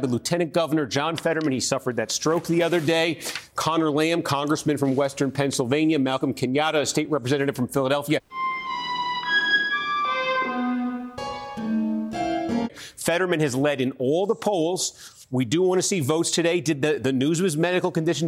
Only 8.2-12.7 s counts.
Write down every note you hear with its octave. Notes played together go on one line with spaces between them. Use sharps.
C6
B5
G#6
D6
C5
B3
B4 C#5 D5 G#5
A3 D#4
C#4 E4 F5 G5
A#3 C#4 A4 A#4